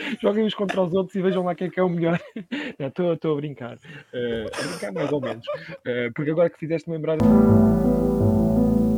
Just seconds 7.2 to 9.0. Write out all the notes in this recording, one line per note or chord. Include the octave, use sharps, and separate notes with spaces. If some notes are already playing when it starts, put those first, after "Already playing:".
Already playing: A1 A2 B3
G3
A2
A1
B3
G3
A2
A1
B3
G3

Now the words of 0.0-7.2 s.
joguem uns contra os outros e vejam lá quem é, que é o melhor. Estou a brincar, uh, a brincar mais ou menos, uh, porque agora que fizeste lembrar